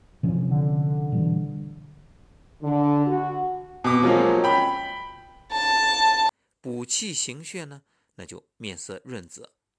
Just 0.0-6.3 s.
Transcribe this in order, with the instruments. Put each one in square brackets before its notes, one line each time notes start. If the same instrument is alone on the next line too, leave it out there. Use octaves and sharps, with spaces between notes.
[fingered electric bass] C3 F3 C#4
[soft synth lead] D3
[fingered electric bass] B2 E3 G3
[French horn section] D3
F#4
[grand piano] B2 D6
F3 F#3 G#3 A#3 C#4
G5 B5
[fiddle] A5